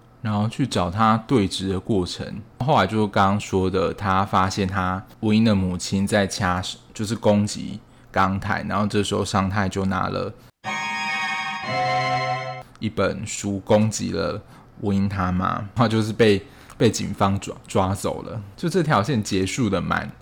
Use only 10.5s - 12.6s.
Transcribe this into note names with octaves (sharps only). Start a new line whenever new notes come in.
G5 A#5 C6 C#6 D#6 G#6
C3 C4 E5 F#5 C6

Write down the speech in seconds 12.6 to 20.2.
一本书攻击了文英他妈，他就是被被警方抓抓走了。就这条线结束的蛮